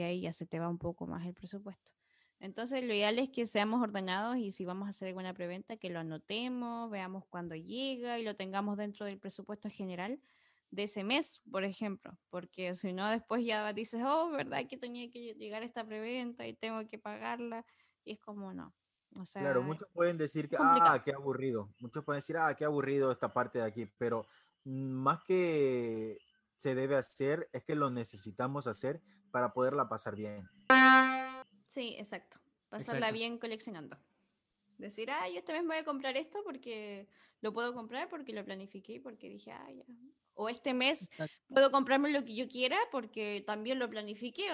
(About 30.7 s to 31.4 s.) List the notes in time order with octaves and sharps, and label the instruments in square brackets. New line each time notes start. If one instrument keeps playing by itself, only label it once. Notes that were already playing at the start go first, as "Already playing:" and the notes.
Already playing: [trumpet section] C4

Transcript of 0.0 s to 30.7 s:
ahí ya se te va un poco más el presupuesto. Entonces, lo ideal es que seamos ordenados y si vamos a hacer alguna preventa, que lo anotemos, veamos cuándo llega y lo tengamos dentro del presupuesto general de ese mes, por ejemplo, porque si no, después ya dices, oh, ¿verdad que tenía que llegar esta preventa y tengo que pagarla? Y es como no. O sea, Claro, muchos pueden decir que, complicado. ah, qué aburrido. Muchos pueden decir, ah, qué aburrido esta parte de aquí, pero más que se debe hacer, es que lo necesitamos hacer para poderla pasar bien.